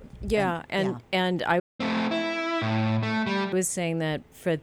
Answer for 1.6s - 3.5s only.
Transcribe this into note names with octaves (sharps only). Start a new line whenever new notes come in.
A3 C4
E4
A2
A3
G3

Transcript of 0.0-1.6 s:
Yeah, and yeah. and I